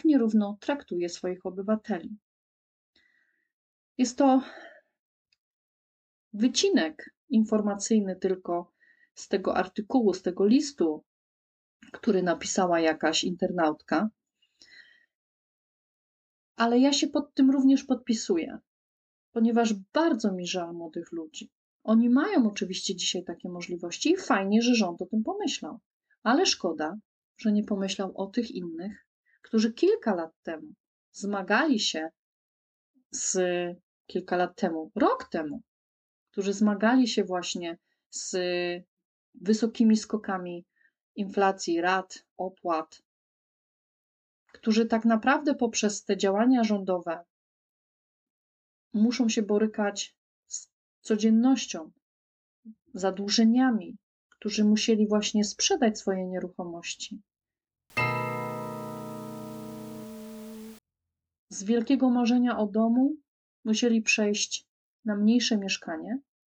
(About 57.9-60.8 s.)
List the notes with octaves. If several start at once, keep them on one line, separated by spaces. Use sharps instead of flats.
B2 D#3 A3 D#5 B5 E6 C7 E7